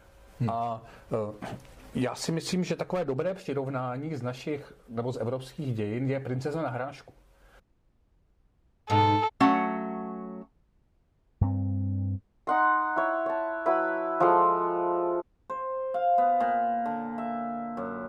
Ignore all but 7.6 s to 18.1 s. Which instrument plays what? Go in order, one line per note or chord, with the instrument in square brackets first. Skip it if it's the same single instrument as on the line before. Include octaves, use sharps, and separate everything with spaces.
[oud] G#2 B2 D#4 [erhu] A4
[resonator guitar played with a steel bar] F#3 A3 C#4 F#5
[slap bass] G2 C4
[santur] D#4 F#5 C6
E4 C#5
C#5 A5
F#3 E4 B4 B5
F3 G#3 A4 C6
[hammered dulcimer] C5
F5
B3
A#2
D3
E5
F#2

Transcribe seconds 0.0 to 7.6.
Hmm. A uh, já si myslím, že takové dobré přirovnání z našich nebo z evropských dějin je princezna na hrášku.